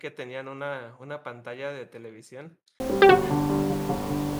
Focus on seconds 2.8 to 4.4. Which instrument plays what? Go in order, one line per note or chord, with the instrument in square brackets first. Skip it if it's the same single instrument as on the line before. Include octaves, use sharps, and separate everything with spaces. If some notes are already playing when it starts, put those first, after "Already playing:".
Already playing: [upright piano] A1 A2 C4
G3
[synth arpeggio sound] G4
[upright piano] G1 [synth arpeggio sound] F#4
[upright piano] D3
G2
G1
G1
D3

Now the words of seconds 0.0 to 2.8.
que tenían una, una pantalla de televisión